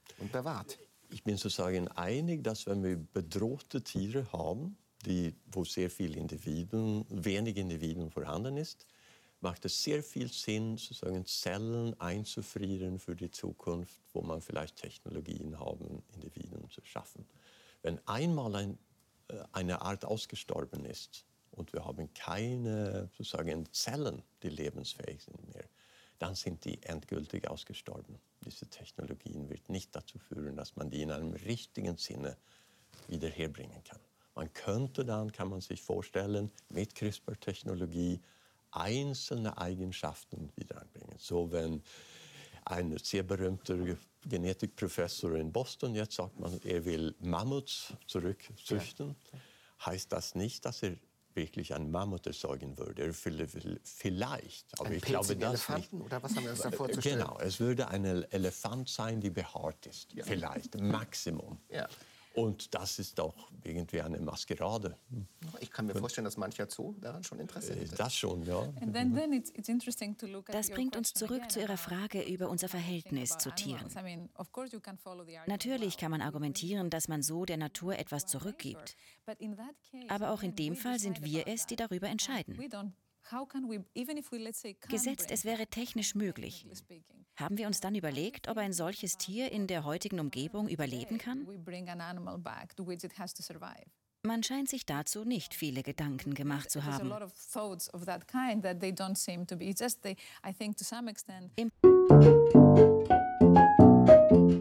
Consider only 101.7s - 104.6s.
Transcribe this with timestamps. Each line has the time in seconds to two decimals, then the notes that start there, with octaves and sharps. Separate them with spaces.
101.84 F#4
102.10 D2
102.25 A#4
102.55 G1
102.77 A4
103.10 F#5
103.41 F2
103.56 G#5
103.79 B1
104.08 D#5
104.31 F2